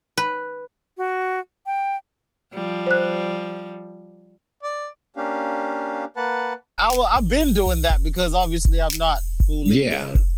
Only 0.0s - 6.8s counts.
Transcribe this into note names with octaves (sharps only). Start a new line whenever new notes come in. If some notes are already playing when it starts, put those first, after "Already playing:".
B4
F#4
G5
F3 G3
C5 F#6
D5
A#3 C#4 D4 G4 F5
A#3 B4 F#5 A5